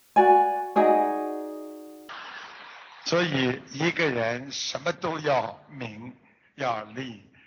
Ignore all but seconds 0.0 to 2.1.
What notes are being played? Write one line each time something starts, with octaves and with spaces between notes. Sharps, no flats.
F#4 D5 G#5
D#4 F#4 G#4 D5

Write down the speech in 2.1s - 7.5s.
所以一个人什么都要名要利，